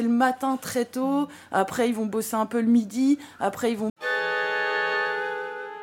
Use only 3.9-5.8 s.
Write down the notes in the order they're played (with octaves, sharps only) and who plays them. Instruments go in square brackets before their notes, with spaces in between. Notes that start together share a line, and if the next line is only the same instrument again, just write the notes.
[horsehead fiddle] G#4 A4 [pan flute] B4 [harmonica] C#5 D#5 [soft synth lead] A6